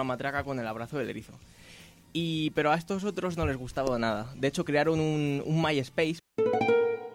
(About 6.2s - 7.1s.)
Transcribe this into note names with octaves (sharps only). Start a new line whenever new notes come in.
A4
B4
F#5
G5
A#4